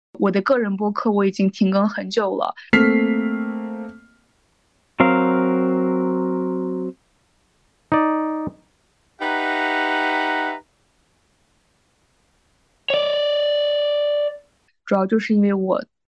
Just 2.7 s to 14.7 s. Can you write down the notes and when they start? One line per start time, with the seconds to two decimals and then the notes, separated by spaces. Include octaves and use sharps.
2.73 A3 A#3 C4 F6 B6 C7
5.00 F#3 C4 A#4 F5
7.92 D#4 D5
9.21 D#4 G4 B4 E5 F#5 A#5
12.90 C#5 D5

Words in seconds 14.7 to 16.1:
主要就是因为我。